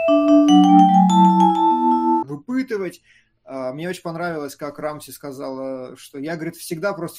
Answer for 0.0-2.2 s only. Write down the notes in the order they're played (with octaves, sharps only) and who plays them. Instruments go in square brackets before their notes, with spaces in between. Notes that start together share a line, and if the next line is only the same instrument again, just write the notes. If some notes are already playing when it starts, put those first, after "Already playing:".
Already playing: [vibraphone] E5
D4
D4
F#3 F#5
G5
A3
G5
F#3
G#5
E4 A5
E4 A5
G#5
E4
A5
B3
E4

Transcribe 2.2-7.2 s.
выпытывать. А, мне очень понравилось, как Рамси сказала, что я, говорит, всегда просто